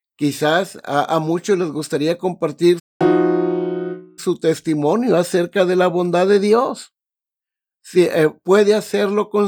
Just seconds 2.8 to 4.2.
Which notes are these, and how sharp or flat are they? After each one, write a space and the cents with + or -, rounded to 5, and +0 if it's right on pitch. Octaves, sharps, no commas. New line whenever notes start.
F3 +0 D#4 +0 F#4 +0